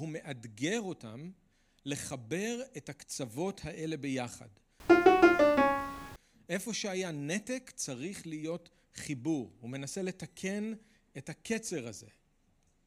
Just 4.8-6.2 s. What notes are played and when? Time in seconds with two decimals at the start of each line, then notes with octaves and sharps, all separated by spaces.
4.89 F4
5.06 F#4
5.22 F4
5.39 D4
5.57 C#4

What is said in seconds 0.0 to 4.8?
הוא מאתגר אותם לחבר את הקצוות האלה ביחד.